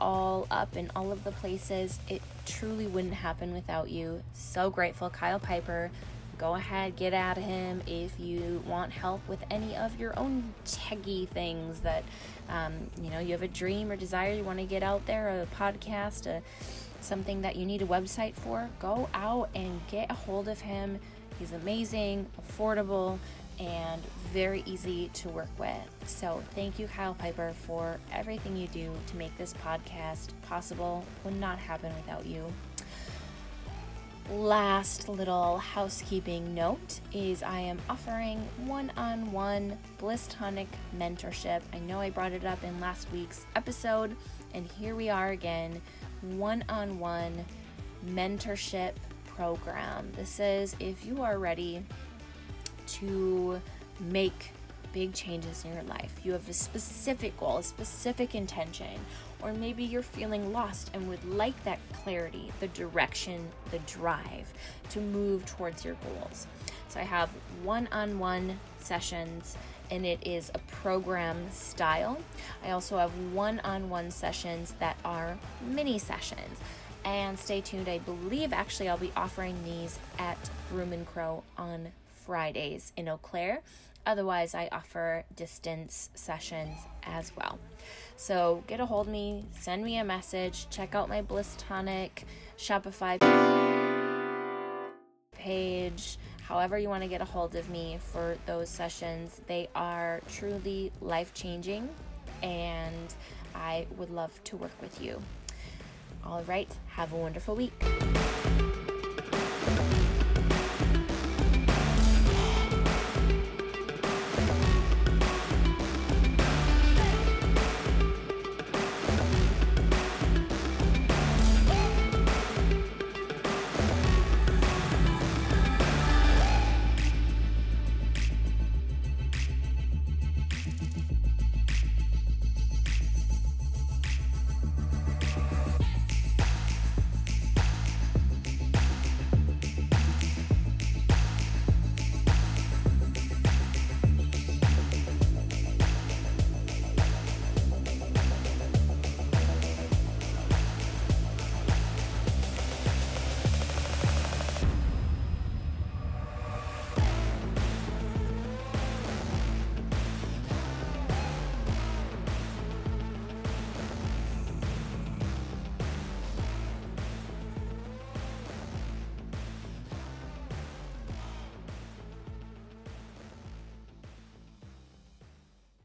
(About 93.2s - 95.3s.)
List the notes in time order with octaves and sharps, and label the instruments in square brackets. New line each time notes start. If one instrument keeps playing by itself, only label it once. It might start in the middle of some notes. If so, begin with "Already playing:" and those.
[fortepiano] C3 B3 D4 F4